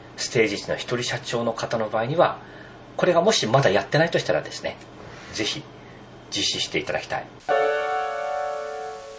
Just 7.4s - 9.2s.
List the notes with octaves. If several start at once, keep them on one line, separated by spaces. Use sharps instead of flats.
A4 C#5 D5 F5 F#5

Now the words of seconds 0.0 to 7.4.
ステージ1の一人社長の方の場合には これがもしまだやってないとしたらですねぜひ実施していただきたいっ